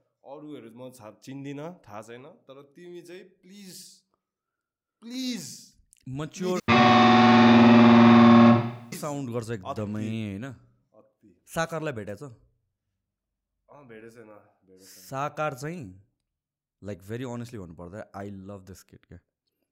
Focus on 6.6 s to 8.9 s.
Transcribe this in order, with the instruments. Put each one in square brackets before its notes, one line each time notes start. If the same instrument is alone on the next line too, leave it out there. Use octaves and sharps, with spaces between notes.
[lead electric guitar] A#2 F#4